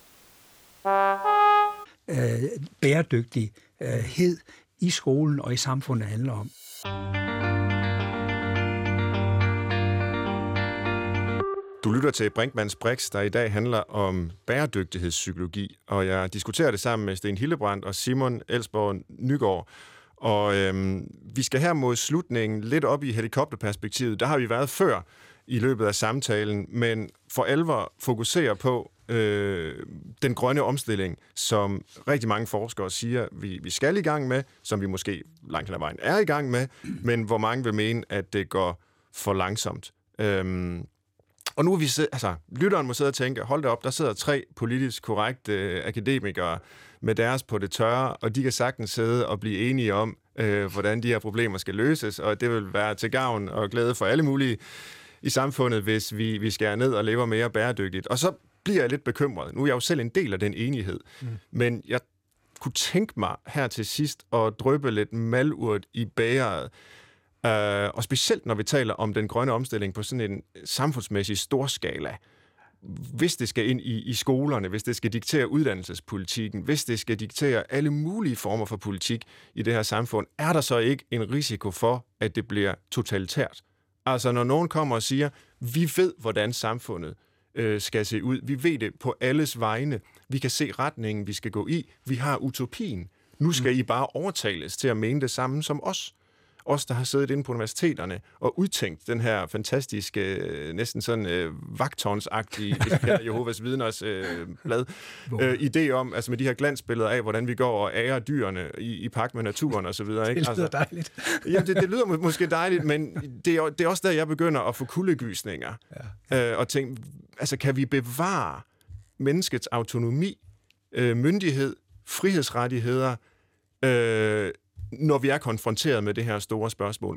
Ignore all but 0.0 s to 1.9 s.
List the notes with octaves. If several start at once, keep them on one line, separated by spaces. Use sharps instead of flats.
G3
G#4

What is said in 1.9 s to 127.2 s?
øh, bæredygtighed øh, i skolen og i samfundet handler om. Du lytter til Brinkmanns Brix, der i dag handler om bæredygtighedspsykologi, og jeg diskuterer det sammen med Sten Hillebrand og Simon Elsborg Nygaard. Og øhm, vi skal her mod slutningen lidt op i helikopterperspektivet. Der har vi været før i løbet af samtalen, men for alvor fokusere på, øh, den grønne omstilling, som rigtig mange forskere siger, vi, vi skal i gang med, som vi måske langt hen ad vejen er i gang med, men hvor mange vil mene, at det går for langsomt. Øhm, og nu er vi sidde, altså, lytteren må sidde og tænke, hold da op, der sidder tre politisk korrekte øh, akademikere med deres på det tørre, og de kan sagtens sidde og blive enige om, øh, hvordan de her problemer skal løses, og det vil være til gavn og glæde for alle mulige i samfundet, hvis vi, vi skærer ned og lever mere bæredygtigt. Og så bliver jeg lidt bekymret. Nu er jeg jo selv en del af den enighed, mm. men jeg kunne tænke mig her til sidst at drøbe lidt malurt i bæret. Uh, og specielt når vi taler om den grønne omstilling på sådan en samfundsmæssig storskala. Hvis det skal ind i, i skolerne, hvis det skal diktere uddannelsespolitikken, hvis det skal diktere alle mulige former for politik i det her samfund, er der så ikke en risiko for, at det bliver totalitært? Altså når nogen kommer og siger, vi ved, hvordan samfundet øh, skal se ud. Vi ved det på alles vegne. Vi kan se retningen, vi skal gå i. Vi har utopien. Nu skal mm. I bare overtales til at mene det samme som os os, der har siddet inde på universiteterne og udtænkt den her fantastiske, øh, næsten sådan øh, vagtårnsagtige Jehovas vidners øh, blad, øh, idé om, altså med de her glansbilleder af, hvordan vi går og ærer dyrene i, i pagt med naturen og så videre. Ikke? Det lyder altså, dejligt. ja, det, det lyder må, måske dejligt, men det er, det er også der, jeg begynder at få kuldegysninger. Ja. Øh, og tænke, altså kan vi bevare menneskets autonomi, øh, myndighed, frihedsrettigheder, øh, når vi er konfronteret med det her store spørgsmål.